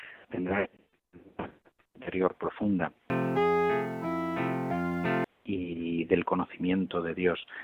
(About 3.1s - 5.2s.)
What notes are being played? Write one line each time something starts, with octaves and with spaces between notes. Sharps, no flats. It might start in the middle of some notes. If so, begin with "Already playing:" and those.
Already playing: C3 F3 A3
F2 G#4
C3 F3 A3
F2 E4
C3 F3 A3
F2 F4
C3 F3 A3